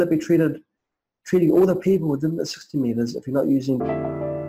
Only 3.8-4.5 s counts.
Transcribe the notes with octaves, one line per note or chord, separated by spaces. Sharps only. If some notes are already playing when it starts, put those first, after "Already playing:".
Already playing: F2 D3 A3 E4 G4 F5
E5
E5
D5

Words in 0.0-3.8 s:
it be treated, treating all the people within the 60 meters if you're not using